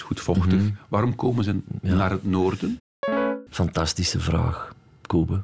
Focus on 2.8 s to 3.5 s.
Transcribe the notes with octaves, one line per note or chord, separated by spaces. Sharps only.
A3 C#4 B4 C#5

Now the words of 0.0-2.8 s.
goed vochtig, waarom komen ze naar het noorden?